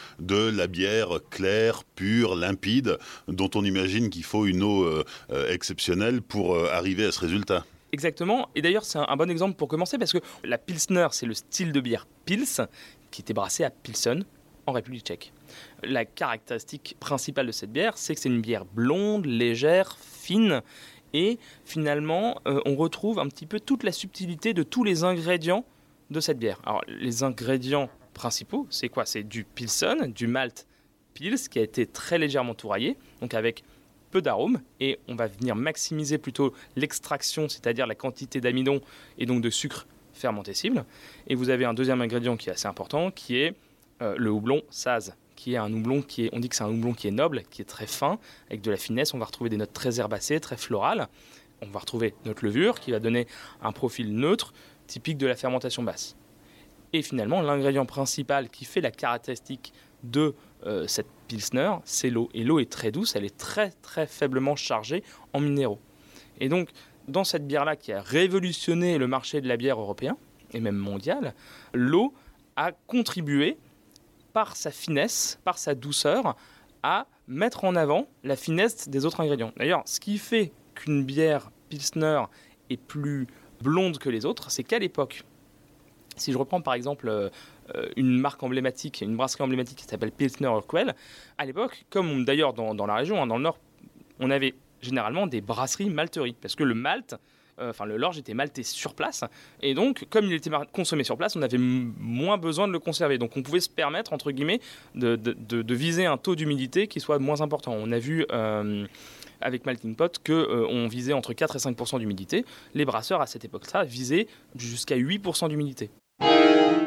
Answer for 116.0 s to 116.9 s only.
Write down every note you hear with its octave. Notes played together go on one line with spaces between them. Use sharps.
D#3 D#4 E4 G#4 A#4 F5 G5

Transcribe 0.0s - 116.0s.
de la bière claire, pure, limpide, dont on imagine qu'il faut une eau euh, exceptionnelle pour arriver à ce résultat. Exactement. Et d'ailleurs, c'est un, bon exemple pour commencer parce que la Pilsner, c'est le style de bière Pils qui était brassé à Pilsen en République tchèque. La caractéristique principale de cette bière, c'est que c'est une bière blonde, légère, fine et finalement, euh, on retrouve un petit peu toute la subtilité de tous les ingrédients de cette bière. Alors, les ingrédients principaux, c'est quoi? C'est du Pilsen, du malt Pils, qui a été très légèrement touraillé, donc avec peu d'arômes, et on va venir maximiser plutôt l'extraction, c'est-à-dire la quantité d'amidon et donc de sucre fermenté cible. Et vous avez un deuxième ingrédient qui est assez important, qui est euh, le houblon Saz qui est un houblon qui est, on dit que c'est un houblon qui est noble, qui est très fin, avec de la finesse. On va retrouver des notes très herbacées, très florales. On va retrouver notre levure qui va donner un profil neutre, typique de la fermentation basse. Et finalement, l'ingrédient principal qui fait la caractéristique de euh, cette pilsner, c'est l'eau. Et l'eau est très douce, elle est très très faiblement chargée en minéraux. Et donc, dans cette bière-là qui a révolutionné le marché de la bière européen, et même mondial, l'eau a contribué par sa finesse, par sa douceur, à mettre en avant la finesse des autres ingrédients. D'ailleurs, ce qui fait qu'une bière Pilsner est plus blonde que les autres, c'est qu'à l'époque, si je reprends par exemple euh, une marque emblématique, une brasserie emblématique qui s'appelle Pilsner Urquell, à l'époque, comme d'ailleurs dans, la région, hein, dans le nord, on avait généralement des brasseries malteries, parce que le malt, euh, enfin le l'orge était malté sur place, et donc comme il était consommé sur place, on avait moins besoin de le conserver. Donc on pouvait se permettre, entre guillemets, de, viser un taux d'humidité qui soit moins important. On a vu euh, avec Malting Pot qu'on euh, visait entre 4 et 5% d'humidité. Les brasseurs à cette époque-là visaient jusqu'à 8% d'humidité.